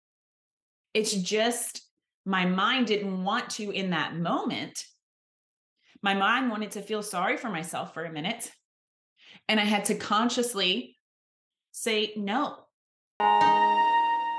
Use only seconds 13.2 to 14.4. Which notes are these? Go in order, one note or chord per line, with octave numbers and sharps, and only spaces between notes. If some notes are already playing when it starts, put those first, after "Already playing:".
Already playing: G#3 A#5
D#4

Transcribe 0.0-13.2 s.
It's just my mind didn't want to in that moment. My mind wanted to feel sorry for myself for a minute. And I had to consciously say, no,